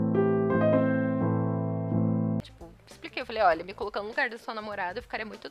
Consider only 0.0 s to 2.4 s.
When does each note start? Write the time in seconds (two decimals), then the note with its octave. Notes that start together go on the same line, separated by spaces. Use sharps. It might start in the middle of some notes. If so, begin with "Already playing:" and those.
Already playing: A2 E3 A3 C4
0.15 G4
0.49 A2 E3 A3 C4 C5
0.61 D#5
0.73 C4 C5
1.20 A2 E3 A3 C4
1.91 A2 E3 A3 C4